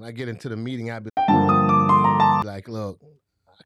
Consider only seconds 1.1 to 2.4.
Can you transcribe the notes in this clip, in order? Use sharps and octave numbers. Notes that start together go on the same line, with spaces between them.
G5
G2 D3 F3 A#3 A5
D#6
D6
C6
A#5
A5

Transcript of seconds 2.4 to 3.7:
like, look, I